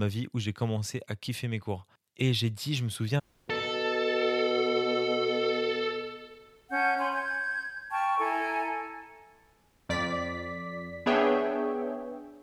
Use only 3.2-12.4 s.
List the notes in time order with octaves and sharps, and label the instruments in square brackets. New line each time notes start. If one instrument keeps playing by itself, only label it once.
[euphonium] B2 [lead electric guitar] A4
[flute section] C#4 F#5 A5 G6
C#5 G#5 B5 C6
G6 G#6
G5 A5 C#6 F6
E4 A4 G#5 A#5
[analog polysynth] F2 D5 B6
B3 D4 G#4 C#5 E5 G5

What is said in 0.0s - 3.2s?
ma vie où j'ai commencé à kiffer mes cours. Et j'ai dit, je me souviens